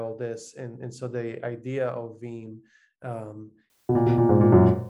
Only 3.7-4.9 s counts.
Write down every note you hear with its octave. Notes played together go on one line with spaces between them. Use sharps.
B2
A#2
B2
A#2
G#2
A#2
F#2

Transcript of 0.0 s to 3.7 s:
all this. And, and so the idea of Veem um,